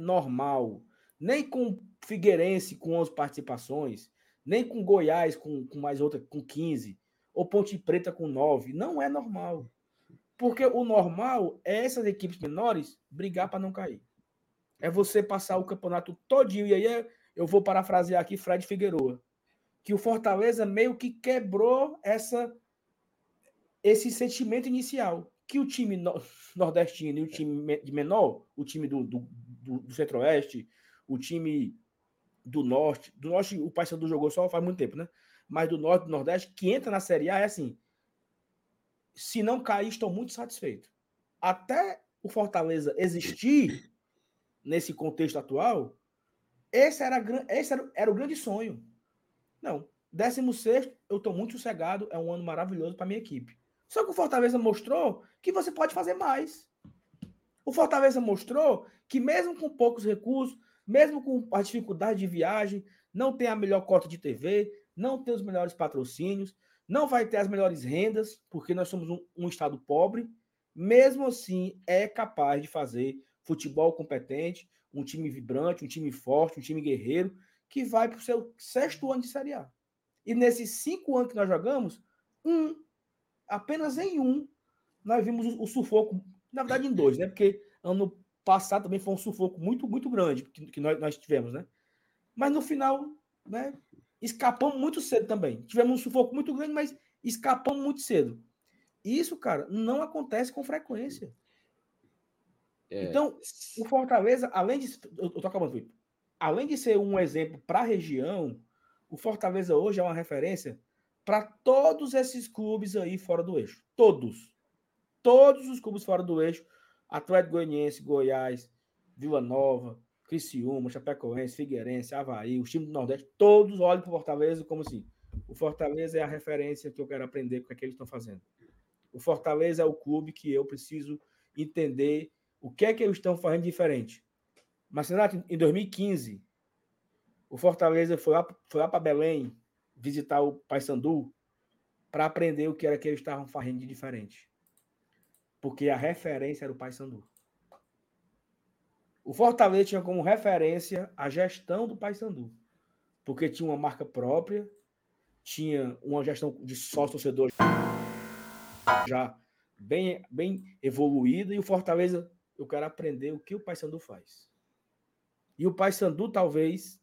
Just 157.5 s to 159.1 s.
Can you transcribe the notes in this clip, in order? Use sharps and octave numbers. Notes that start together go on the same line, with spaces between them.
A1 A#2 E3 C6 F#6
D#5 F#5 G#5 B5 D#6 F6